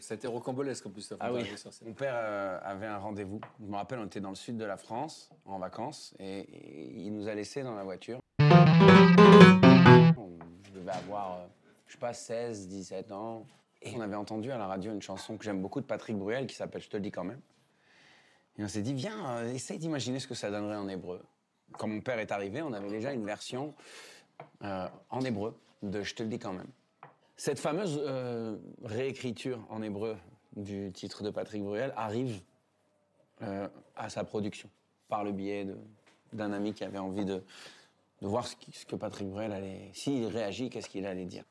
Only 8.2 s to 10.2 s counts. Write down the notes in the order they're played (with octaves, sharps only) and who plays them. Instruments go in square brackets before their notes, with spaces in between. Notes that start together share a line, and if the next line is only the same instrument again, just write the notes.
[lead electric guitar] D3
[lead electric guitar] D#3 [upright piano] F3
[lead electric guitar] D#3
E3
[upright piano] G3
F#3
[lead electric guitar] F3 [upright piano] G3
[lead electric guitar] F3 [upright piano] G#3
[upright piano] G3
G#3
F#3
[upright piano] C3 [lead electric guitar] F3
[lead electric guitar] F#3
F3
[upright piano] B2 [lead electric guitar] E3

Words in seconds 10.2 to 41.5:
On devait avoir, euh, je sais pas, 16, 17 ans. Et on avait entendu à la radio une chanson que j'aime beaucoup de Patrick Bruel qui s'appelle Je te le dis quand même. Et on s'est dit, viens, euh, essaye d'imaginer ce que ça donnerait en hébreu. Quand mon père est arrivé, on avait déjà une version euh, en hébreu de Je te le dis quand même. Cette fameuse euh, réécriture en hébreu du titre de Patrick Bruel arrive euh, à sa production par le biais d'un ami qui avait envie de, voir ce, que Patrick Bruel allait. S'il réagit, qu'est-ce qu'il allait dire.